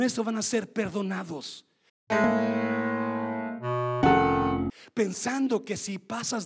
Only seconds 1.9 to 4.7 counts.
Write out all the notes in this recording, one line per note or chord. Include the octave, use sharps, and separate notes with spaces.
A2 G#3 A3
A#3
B2
F1 D#3 F3 C#4 A4 F#5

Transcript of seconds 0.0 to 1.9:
eso van a ser perdonados